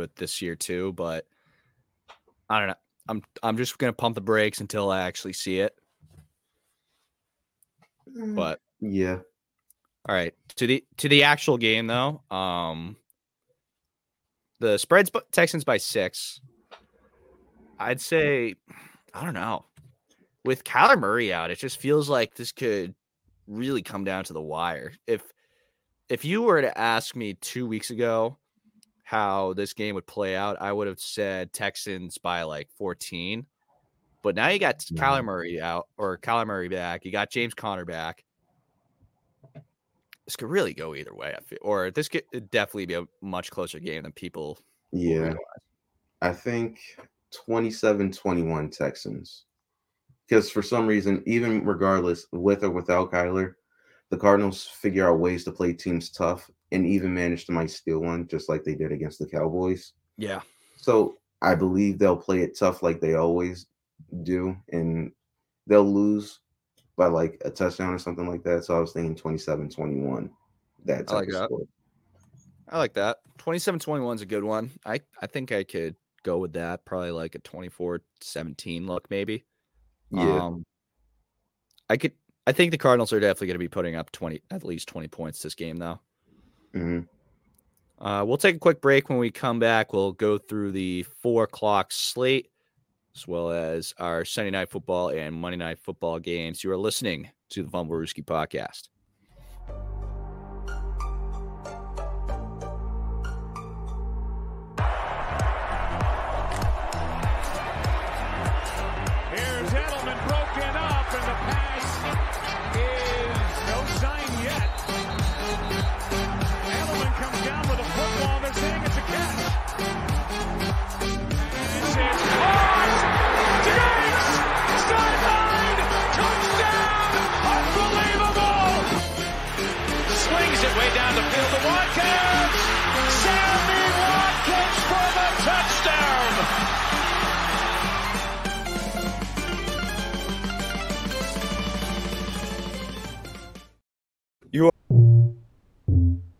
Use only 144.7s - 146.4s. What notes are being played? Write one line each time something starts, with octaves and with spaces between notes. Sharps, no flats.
A#2
F2